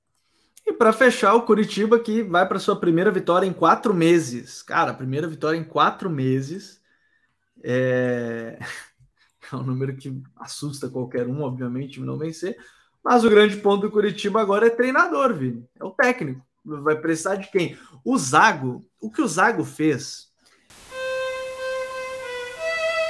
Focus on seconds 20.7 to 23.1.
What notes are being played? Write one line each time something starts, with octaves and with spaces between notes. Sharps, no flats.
C5
C5
C5
B4
E5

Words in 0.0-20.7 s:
E para fechar, o Curitiba que vai para sua primeira vitória em quatro meses. Cara, primeira vitória em quatro meses. É... é um número que assusta qualquer um, obviamente, não vencer. Mas o grande ponto do Curitiba agora é treinador, Vini. É o técnico vai precisar de quem? O Zago, o que o Zago fez,